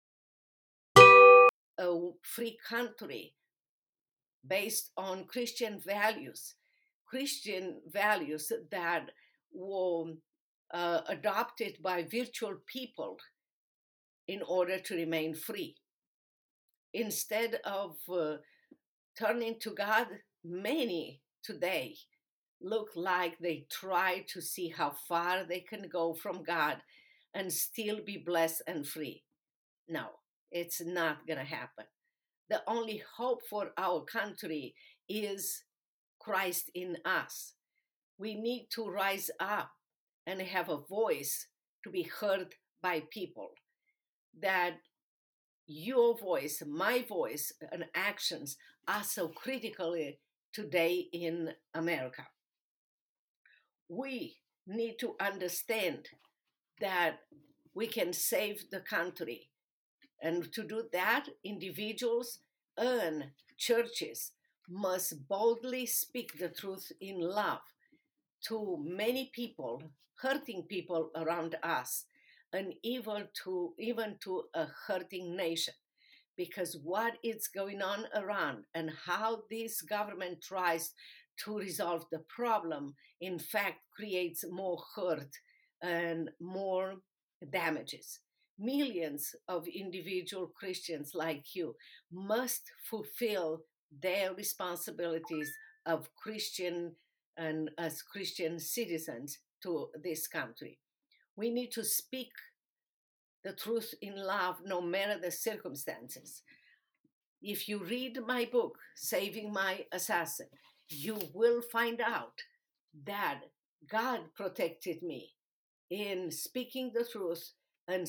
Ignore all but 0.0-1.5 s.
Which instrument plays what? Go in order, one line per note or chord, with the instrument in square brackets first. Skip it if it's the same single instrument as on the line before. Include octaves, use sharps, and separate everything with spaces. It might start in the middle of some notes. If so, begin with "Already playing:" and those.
[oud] G4 B4 [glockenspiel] D6 D#7